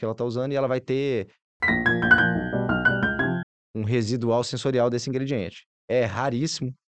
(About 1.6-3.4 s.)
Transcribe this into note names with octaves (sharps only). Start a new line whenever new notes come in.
B6
A#1 A#6
A#2 F3 G#6
A#1 G6
F#6
A#2 F3 G6
B1
B2 G3
B1 F6
B2 G3 F#6
C#2 G6
C3 F3 G#6